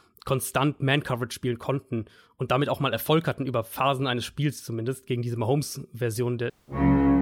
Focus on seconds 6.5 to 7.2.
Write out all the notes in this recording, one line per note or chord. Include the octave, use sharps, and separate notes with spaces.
C#2 C#3 F#3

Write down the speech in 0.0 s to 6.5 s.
konstant Man-Coverage spielen konnten und damit auch mal Erfolg hatten über Phasen eines Spiels zumindest gegen diese Mahomes-Version der,